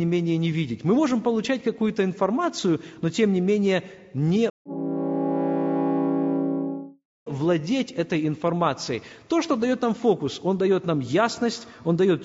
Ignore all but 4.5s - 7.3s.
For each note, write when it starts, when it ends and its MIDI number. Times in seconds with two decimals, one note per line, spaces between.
4.68 6.89 52
4.68 6.89 55
4.68 6.89 61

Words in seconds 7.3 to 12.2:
владеть этой информацией. То, что дает нам фокус, он дает нам ясность, он дает